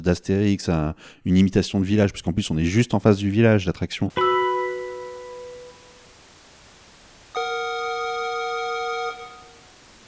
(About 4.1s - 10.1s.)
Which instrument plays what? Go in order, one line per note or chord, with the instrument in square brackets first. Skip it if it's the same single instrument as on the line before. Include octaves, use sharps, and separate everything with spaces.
[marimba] F#4 E6 [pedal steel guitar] B4 B5
[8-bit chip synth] A#4 F#5 D#6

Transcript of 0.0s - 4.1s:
d'Astérix, un- une imitation de village, parce qu'en plus, on est juste en face du village, l'attraction.